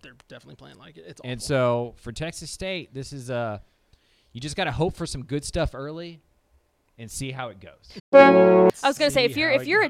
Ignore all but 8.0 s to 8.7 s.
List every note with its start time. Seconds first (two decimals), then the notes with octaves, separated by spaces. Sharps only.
8.13 A2 F#3 C#4 C#5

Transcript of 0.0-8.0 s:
they're definitely playing like it. It's And so for Texas State, this is uh you just got to hope for some good stuff early and see how it goes.